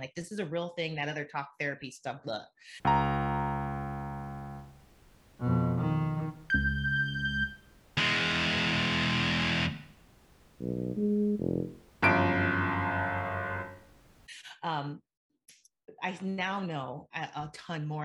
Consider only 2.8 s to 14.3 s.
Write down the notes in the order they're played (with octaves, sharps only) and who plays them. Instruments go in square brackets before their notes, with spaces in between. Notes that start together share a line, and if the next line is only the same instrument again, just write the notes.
[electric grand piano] C#2 A#5
[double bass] F2 B2
D#3
[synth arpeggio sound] C#2 G6
[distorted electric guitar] E2 G#3
[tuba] B1
G#3
F1
[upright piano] G1 F#2 F3 D7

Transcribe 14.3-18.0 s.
Um, I now know a, a, ton more.